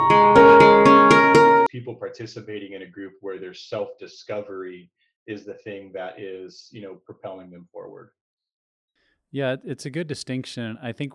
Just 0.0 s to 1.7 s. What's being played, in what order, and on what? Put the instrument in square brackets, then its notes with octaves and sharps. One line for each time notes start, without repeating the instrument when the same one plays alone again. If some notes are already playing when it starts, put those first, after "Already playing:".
Already playing: [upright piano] A#5 C#6
[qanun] G#3
[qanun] C#4 [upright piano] A#4
[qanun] G#3
C#4
A#4
A#4